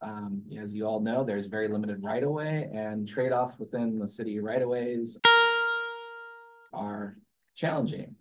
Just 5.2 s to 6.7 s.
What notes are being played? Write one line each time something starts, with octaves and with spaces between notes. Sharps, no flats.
A#4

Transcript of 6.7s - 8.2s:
are challenging.